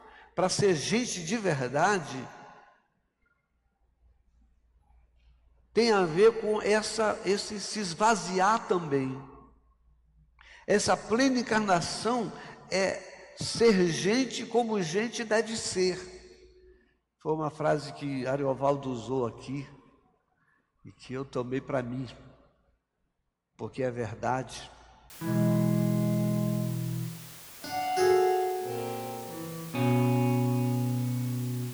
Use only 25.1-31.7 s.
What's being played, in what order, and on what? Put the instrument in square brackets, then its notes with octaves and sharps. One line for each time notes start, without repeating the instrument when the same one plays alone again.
[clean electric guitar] B1 E3 [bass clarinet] G#3
[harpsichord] D4 [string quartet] F5 F#5
[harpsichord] F#4 G#4 A4
[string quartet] A#2 C4 A#4
E3
[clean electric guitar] B2 C#4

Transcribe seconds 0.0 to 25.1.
para ser gente de verdade, tem a ver com essa, esse se esvaziar também. Essa plena encarnação é ser gente como gente deve ser. Foi uma frase que Ariovaldo usou aqui e que eu tomei para mim porque é verdade.